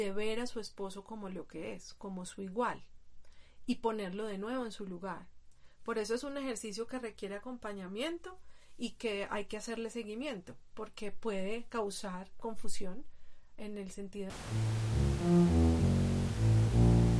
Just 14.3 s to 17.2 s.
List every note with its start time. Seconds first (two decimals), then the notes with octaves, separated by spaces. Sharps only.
14.45 A2
14.92 C#2
15.21 F3
15.51 E2
15.80 F#1
16.34 A1
16.70 A#1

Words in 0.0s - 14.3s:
de ver a su esposo como lo que es, como su igual, y ponerlo de nuevo en su lugar. Por eso es un ejercicio que requiere acompañamiento y que hay que hacerle seguimiento porque puede causar confusión en el sentido